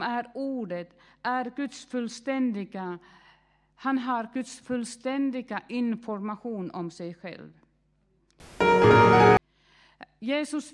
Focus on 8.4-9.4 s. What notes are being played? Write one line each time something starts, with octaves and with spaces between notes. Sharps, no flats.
F#3 A#4
A#2 G#4
A#4
F#3
F#5
G#4 G#5